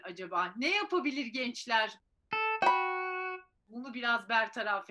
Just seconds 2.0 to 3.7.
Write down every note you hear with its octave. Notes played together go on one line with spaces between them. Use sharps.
A4
F#4 G5 B5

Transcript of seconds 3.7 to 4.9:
bunu biraz bertaraf